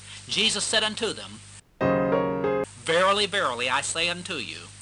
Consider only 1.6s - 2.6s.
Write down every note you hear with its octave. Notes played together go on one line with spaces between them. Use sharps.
D#2 C#3 F#3 C5 D#5
A#4 C#5
G#4 C5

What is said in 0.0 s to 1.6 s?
Jesus said unto them,